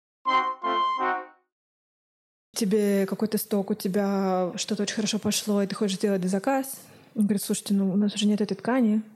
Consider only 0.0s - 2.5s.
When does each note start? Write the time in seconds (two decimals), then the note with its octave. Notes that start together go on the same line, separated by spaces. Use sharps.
0.26 C4 D#4 F#4 C6
0.62 A3 C4 F4 C6
0.98 C4 D#4 F#4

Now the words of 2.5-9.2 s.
тебе какой-то сток, у тебя что-то очень хорошо пошло, и ты хочешь сделать заказ. Он говорит, слушайте, ну у нас уже нет этой ткани,